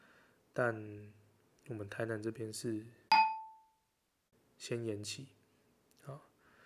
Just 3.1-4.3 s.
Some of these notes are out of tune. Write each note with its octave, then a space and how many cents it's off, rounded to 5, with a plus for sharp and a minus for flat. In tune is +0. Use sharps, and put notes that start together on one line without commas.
A5 +0